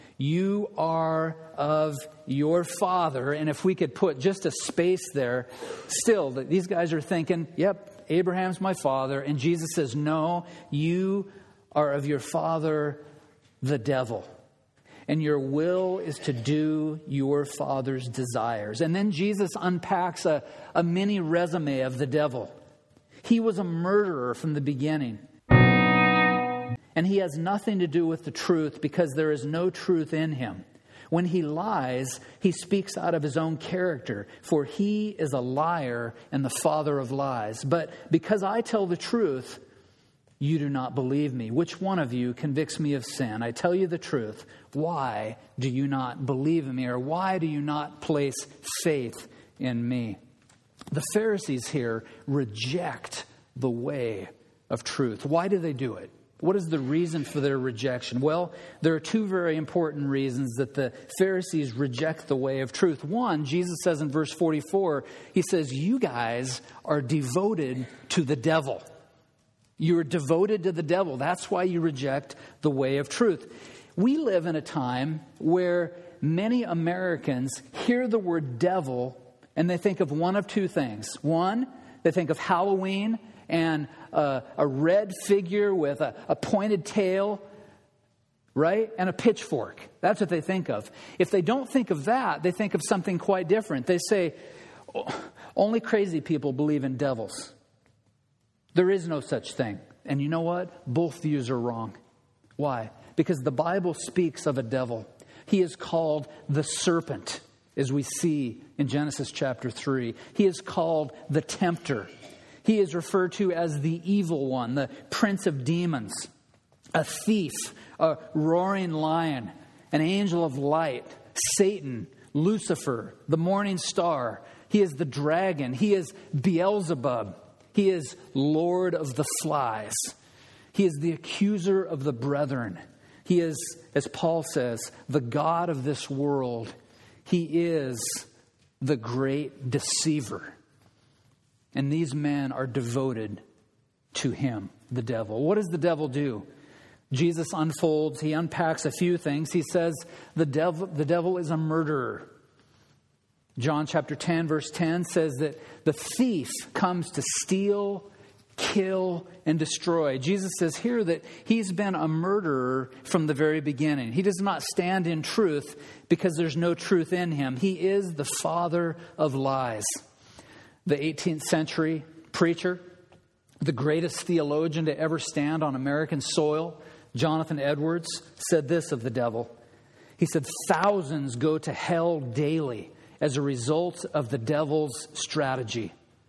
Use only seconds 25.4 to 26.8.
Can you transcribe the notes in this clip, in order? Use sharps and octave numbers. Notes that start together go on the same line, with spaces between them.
B2 F#3 B3 C4 D4 D#4